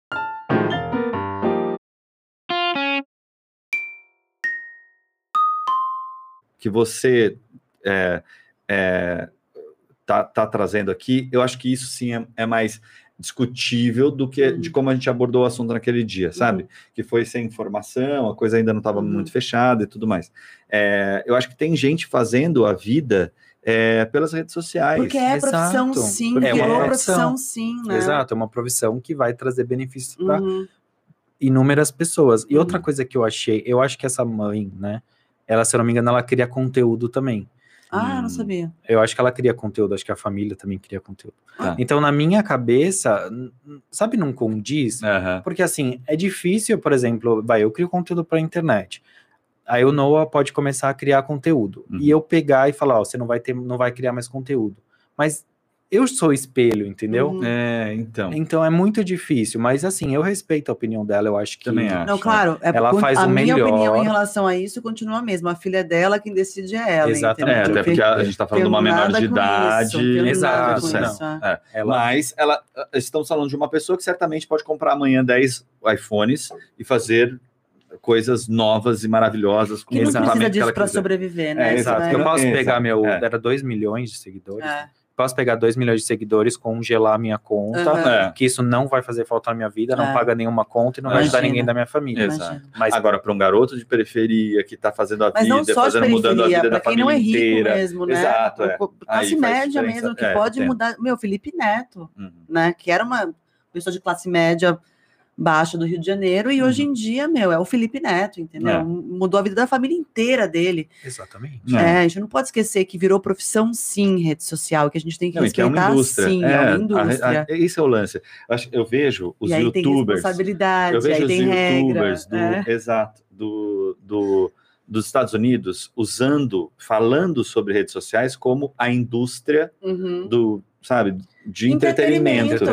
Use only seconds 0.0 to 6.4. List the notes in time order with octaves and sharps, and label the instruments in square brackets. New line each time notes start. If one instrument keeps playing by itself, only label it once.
[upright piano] A5 F6
A2 D#3 F3 F#3 G#3
E1 F5 A6 G7
A#3 B3 A#4
G2
F3 G3 A#3 D#4 G4
[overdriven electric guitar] F4
C#4
[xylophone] D7
A#6
D#6
C6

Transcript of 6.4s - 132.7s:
que você é, é, tá, tá trazendo aqui, eu acho que isso sim é, é mais discutível do que Uhum. de como a gente abordou o assunto naquele dia, sabe? Que foi sem informação, a coisa ainda não estava Uhum. muito fechada e tudo mais. É, eu acho que tem gente fazendo a vida é, pelas redes sociais. Porque é Exato. profissão, sim. É uma profissão, profissão. sim, né? Exato, é uma profissão que vai trazer benefícios para Uhum. inúmeras pessoas. E outra Uhum. coisa que eu achei, eu acho que essa mãe, né? Ela, se eu não me engano, ela cria conteúdo também. Ah, Hum. não sabia. Eu acho que ela cria conteúdo, acho que a família também cria conteúdo. Tá. Então, na minha cabeça, sabe, não condiz? Aham. Porque assim, é difícil, por exemplo, vai, eu crio conteúdo para internet. Aí o Noah pode começar a criar conteúdo. Uhum. E eu pegar e falar, ó, você não vai ter, não vai criar mais conteúdo. Mas eu sou espelho, entendeu? Uhum. É, então. Então é muito difícil, mas assim, eu respeito a opinião dela, eu acho que Também acho. Não, claro, é Ela faz a o minha melhor. opinião em relação a isso continua a mesma. A filha é dela, quem decide é ela. Exatamente. É, entendeu? até porque a, gente está falando de uma menor de idade. Exato, é. É. ela Mas ela, estamos falando de uma pessoa que certamente pode comprar amanhã 10 iPhones e fazer coisas novas e maravilhosas com Que não exatamente precisa disso ela para sobreviver, né? É, Exato, vai- porque eu posso Exato, pegar meu. é. Era 2 milhões de seguidores. É. Posso pegar 2 milhões de seguidores, congelar minha conta. É. que isso não vai fazer falta na minha vida, não É. paga nenhuma conta e não vai Imagina. ajudar ninguém da minha família. Exato. Mas Agora, para um garoto de periferia que está fazendo a Mas não vida, só de fazendo, mudando a periferia, vida da para quem não é família rico inteira. mesmo, né? Exato, é. Classe média mesmo, que É, pode tem. mudar. Meu, Felipe Neto, Uhum. né? Que era uma pessoa de classe média baixa do Rio de Janeiro, e hoje em dia, meu, é o Felipe Neto, entendeu? É. Mudou a vida da família inteira dele. Exatamente. É. É, a gente não pode esquecer que virou profissão, sim, rede social, que a gente tem que Não, e que é respeitar, uma indústria. sim, é, é, uma a- indústria. a- esse é o lance. Eu, vejo os e aí tem youtubers. responsabilidade, Eu vejo os tem regra. youtubers do, é. exato, do, do- dos Estados Unidos usando, falando sobre redes sociais como a indústria Uhum. do, sabe, de entretenimento.